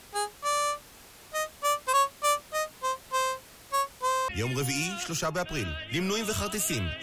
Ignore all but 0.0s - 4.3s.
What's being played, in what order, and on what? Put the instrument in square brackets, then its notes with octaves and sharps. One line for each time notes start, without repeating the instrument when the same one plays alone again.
[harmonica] G#4
D5
D#5
D5
C5
C#5
D5
D#5
C5
C5
C#5
C5